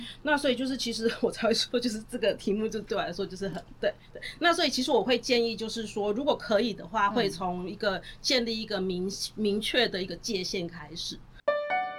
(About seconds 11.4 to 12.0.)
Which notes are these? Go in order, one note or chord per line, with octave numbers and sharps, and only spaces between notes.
D5
F#5